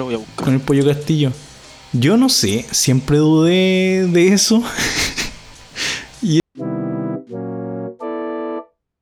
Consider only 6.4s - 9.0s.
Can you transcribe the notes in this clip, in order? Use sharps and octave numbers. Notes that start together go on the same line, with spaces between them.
C3 D#3 G3 B3 E4
A#2 F#3 A#3 C#4
B3 E4 A4 D5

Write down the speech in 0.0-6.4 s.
voy a buscar. con el pollo castillo. Yo no sé, siempre dudé de eso. y